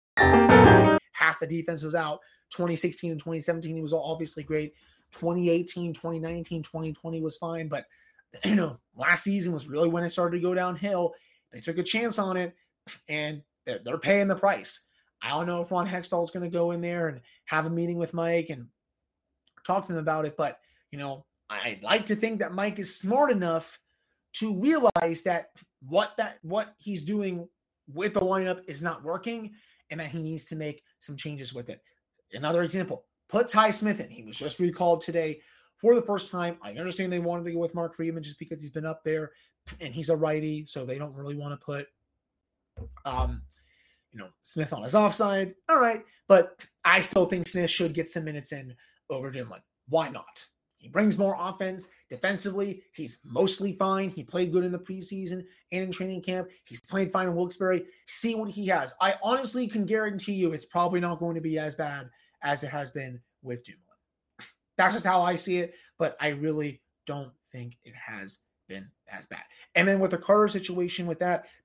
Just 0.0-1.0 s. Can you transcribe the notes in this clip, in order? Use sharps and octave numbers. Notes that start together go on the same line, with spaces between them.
F1 G4 A6 A#6
A#3 G4
D#1 F#2 B3 A4 A#4 A6
A1 F#3 D#4 G4 G#4 G6
G3 D#4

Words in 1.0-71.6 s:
half the defense was out. 2016 and 2017, he was obviously great. 2018, 2019, 2020 was fine, but you know, last season was really when it started to go downhill. They took a chance on it, and they're, they're paying the price. I don't know if Ron Hextall is going to go in there and have a meeting with Mike and talk to them about it, but you know, I'd like to think that Mike is smart enough to realize that what that what he's doing with the lineup is not working and that he needs to make some changes with it. Another example, put Ty Smith in. He was just recalled today for the first time. I understand they wanted to go with Mark Friedman just because he's been up there and he's a righty, so they don't really want to put um you know Smith on his offside. All right, but I still think Smith should get some minutes in over Dumoulin. Why not? He brings more offense defensively. He's mostly fine. He played good in the preseason and in training camp. He's played fine in Wilkes-Barre. See what he has. I honestly can guarantee you it's probably not going to be as bad as it has been with Dumoulin. That's just how I see it, but I really don't think it has been as bad. And then with the Carter situation, with that,